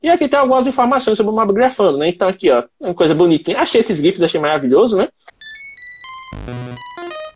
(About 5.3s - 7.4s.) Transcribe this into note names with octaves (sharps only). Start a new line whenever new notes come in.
A6
C#7
B6
C6
G#1
B2
B5
F4
D#5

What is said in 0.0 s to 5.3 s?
E aqui tem algumas informações sobre o Mabografando, né? Então aqui, ó, uma coisa bonitinha. Achei esses GIFs, achei maravilhoso, né?